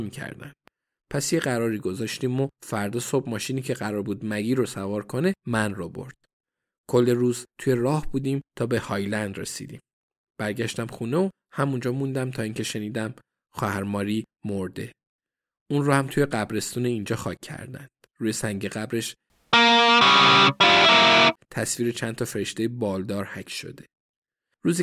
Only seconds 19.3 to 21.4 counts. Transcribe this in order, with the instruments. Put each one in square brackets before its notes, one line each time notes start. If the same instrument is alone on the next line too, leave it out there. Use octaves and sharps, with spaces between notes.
[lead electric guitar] A#3
C#3 G3
G3 F4
A#3 E4